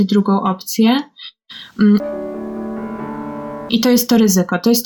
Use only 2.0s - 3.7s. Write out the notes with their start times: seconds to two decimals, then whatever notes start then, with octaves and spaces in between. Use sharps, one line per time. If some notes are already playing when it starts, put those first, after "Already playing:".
Already playing: A1 D4
2.12 F#3
2.33 A2
2.55 A2
2.76 F#1
2.99 D3